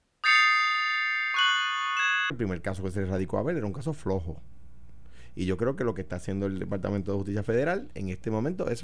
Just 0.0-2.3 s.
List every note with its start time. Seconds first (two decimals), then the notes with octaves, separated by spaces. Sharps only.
0.24 D#6 G6 A6 C7 C#7 F7
1.34 C#6 F#6 F#7
1.97 G#6 E7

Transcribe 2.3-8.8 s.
el primer caso que se le radicó a Abel era un caso flojo. Y yo creo que lo que está haciendo el Departamento de Justicia Federal en este momento es